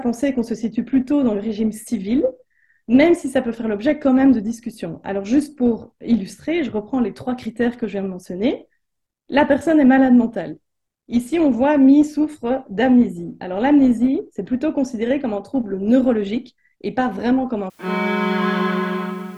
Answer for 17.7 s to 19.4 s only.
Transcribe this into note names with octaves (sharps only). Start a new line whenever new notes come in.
F#3 G#3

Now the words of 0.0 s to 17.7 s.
penser qu'on se situe plutôt dans le régime civil, même si ça peut faire l'objet quand même de discussions. Alors, juste pour illustrer, je reprends les trois critères que je viens de mentionner. La personne est malade mentale. Ici, on voit Mi souffre d'amnésie. Alors, l'amnésie, c'est plutôt considéré comme un trouble neurologique et pas vraiment comme un